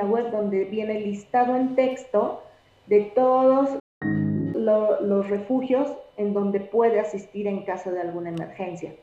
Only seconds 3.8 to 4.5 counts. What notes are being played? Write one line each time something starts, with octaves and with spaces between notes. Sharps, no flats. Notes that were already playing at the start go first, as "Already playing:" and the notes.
G#2 D#3 G#3 C#4 A#6
F3 G#3 C#4